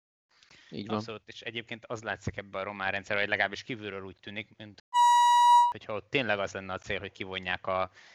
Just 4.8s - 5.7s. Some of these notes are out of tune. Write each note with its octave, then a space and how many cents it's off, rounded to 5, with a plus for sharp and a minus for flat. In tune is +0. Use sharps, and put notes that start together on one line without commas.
B5 -45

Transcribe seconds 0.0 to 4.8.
Így van. Abszolút, és egyébként az látszik ebben a román rendszerben, hogy legalábbis kívülről úgy tűnik, mint